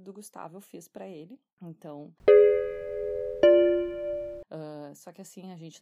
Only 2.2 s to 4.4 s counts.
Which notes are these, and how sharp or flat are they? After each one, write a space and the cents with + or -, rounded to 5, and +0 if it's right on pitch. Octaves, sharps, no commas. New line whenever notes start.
G#4 +0 B4 +40 D5 +0
F4 +0 D5 +0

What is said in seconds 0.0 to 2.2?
do Gustavo, eu fiz para ele. Então,